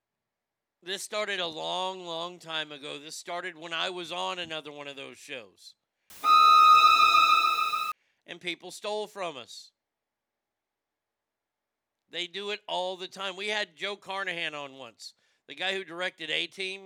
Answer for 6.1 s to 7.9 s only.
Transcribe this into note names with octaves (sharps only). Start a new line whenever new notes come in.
D#6 E6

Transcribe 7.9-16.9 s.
and people stole from us. They do it all the time. We had Joe Carnahan on once, the guy who directed A Team.